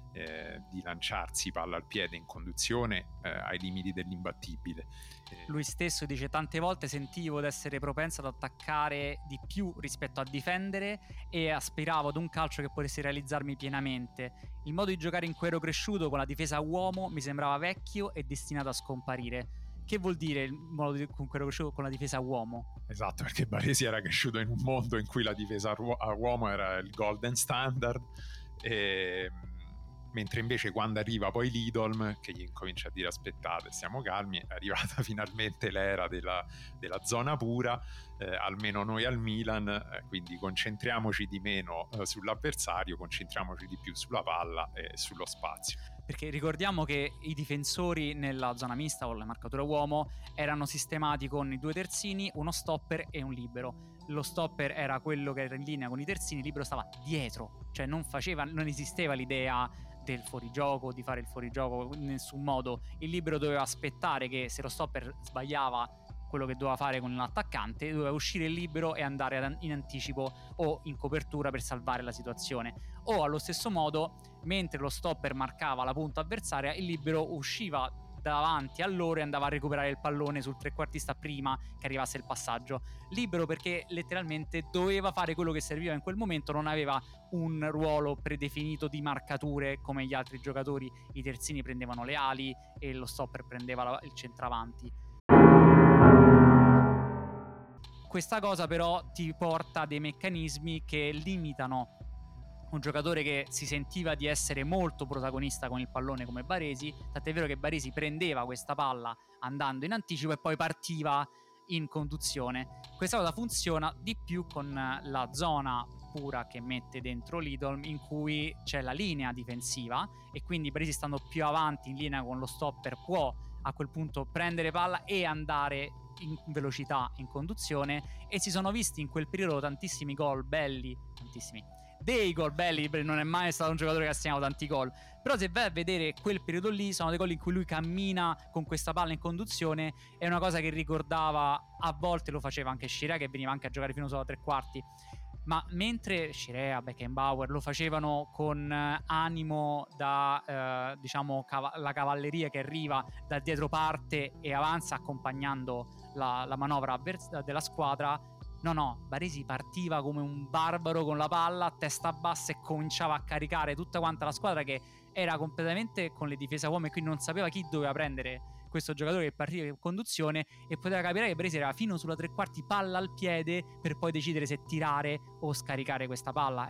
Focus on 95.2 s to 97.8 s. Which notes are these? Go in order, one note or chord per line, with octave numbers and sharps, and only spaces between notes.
F1 D#2 C#3 E3
E1 E2 C3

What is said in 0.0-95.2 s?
eh, di lanciarsi palla al piede in conduzione eh, ai limiti dell'imbattibile. Eh, Lui stesso dice tante volte sentivo di essere propenso ad attaccare di più rispetto a difendere e aspiravo ad un calcio che potesse realizzarmi pienamente. Il modo di giocare in cui ero cresciuto con la difesa a uomo mi sembrava vecchio e destinato a scomparire. Che vuol dire il modo con cui ero cresciuto con la difesa a uomo? Esatto, perché Baresi era cresciuto in un mondo in cui la difesa a uomo era il golden standard e mentre invece quando arriva poi Lidolm che gli incomincia a dire aspettate stiamo calmi è arrivata finalmente l'era della, della zona pura eh, almeno noi al Milan eh, quindi concentriamoci di meno eh, sull'avversario concentriamoci di più sulla palla e sullo spazio perché ricordiamo che i difensori nella zona mista o la marcatura uomo erano sistemati con i due terzini, uno stopper e un libero. Lo stopper era quello che era in linea con i terzini, il libero stava dietro, cioè non, faceva, non esisteva l'idea del fuorigioco, di fare il fuorigioco in nessun modo. Il libero doveva aspettare che se lo stopper sbagliava quello che doveva fare con l'attaccante, doveva uscire libero e andare in anticipo o in copertura per salvare la situazione. O allo stesso modo, mentre lo stopper marcava la punta avversaria, il libero usciva davanti a loro e andava a recuperare il pallone sul trequartista prima che arrivasse il passaggio. Libero perché letteralmente doveva fare quello che serviva in quel momento, non aveva un ruolo predefinito di marcature come gli altri giocatori. I terzini prendevano le ali e lo stopper prendeva il centravanti.